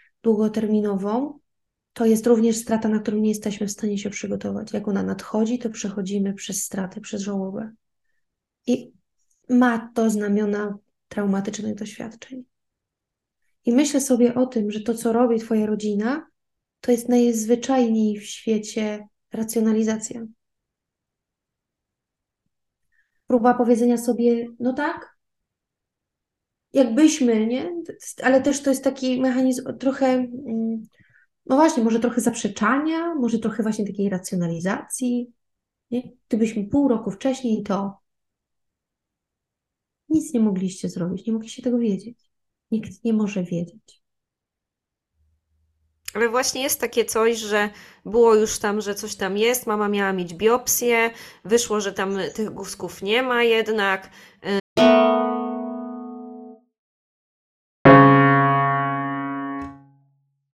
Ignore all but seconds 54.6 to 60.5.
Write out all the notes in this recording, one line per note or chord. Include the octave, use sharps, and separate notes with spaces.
A3 B3 A#4 C#6
C#3 C4